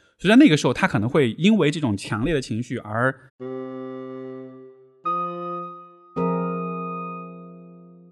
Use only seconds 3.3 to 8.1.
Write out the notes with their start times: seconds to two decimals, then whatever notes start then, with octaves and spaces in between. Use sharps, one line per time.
3.41 C3
5.05 F3 D#6
6.16 F3 C4 G#4 A#4 E5 D#6 F6